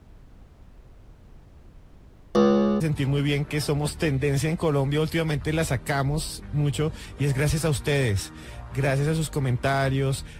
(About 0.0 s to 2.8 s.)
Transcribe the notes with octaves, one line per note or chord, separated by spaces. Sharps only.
C#2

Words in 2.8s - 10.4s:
sentir muy bien que somos tendencia en Colombia, últimamente la sacamos mucho y es gracias a ustedes, gracias a sus comentarios,